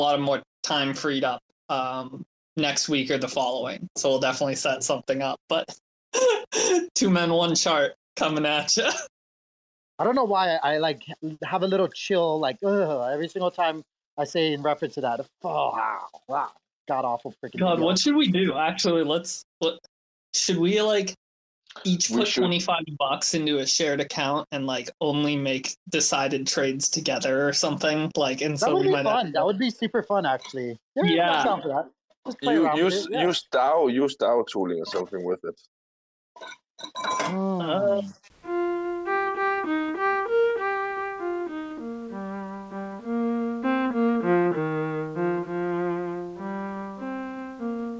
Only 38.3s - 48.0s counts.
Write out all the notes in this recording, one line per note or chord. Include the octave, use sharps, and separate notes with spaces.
F4
G4
G4
D#4
G4
A#4
G4
F4
D#4
A#3
G3
G3
A#3
C4
A#3
F3
D#3
F3
F3
G3
C4
A#3